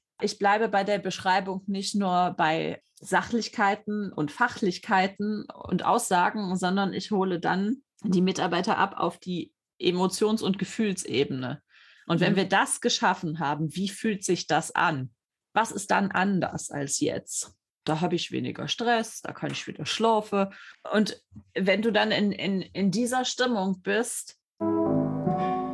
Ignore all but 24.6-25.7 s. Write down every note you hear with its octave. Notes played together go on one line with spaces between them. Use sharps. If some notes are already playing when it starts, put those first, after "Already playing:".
Already playing: G#2 G#3 E4
G#1
F#3 F#4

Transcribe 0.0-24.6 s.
ich bleibe bei der Beschreibung nicht nur bei Sachlichkeiten und Fachlichkeiten und Aussagen, sondern ich hole dann die Mitarbeiter ab auf die Emotions- und Gefühlsebene. Und wenn mhm. wir das geschaffen haben, wie fühlt sich das an? Was ist dann anders als jetzt? Da habe ich weniger Stress, da kann ich wieder schlafen. Und wenn du dann in, in, in dieser Stimmung bist,